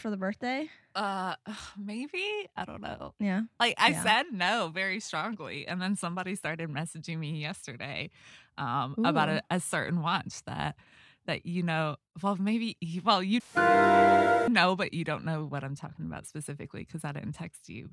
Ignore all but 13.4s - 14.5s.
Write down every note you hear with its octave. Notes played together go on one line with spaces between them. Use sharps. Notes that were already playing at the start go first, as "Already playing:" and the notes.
G2 E4 F4 A#4 F5 F#6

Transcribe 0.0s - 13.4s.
for the birthday? Uh, maybe I don't know. Yeah. Like I Yeah. said no very strongly, and then somebody started messaging me yesterday um, about a, a certain watch that that you know. Well, maybe well you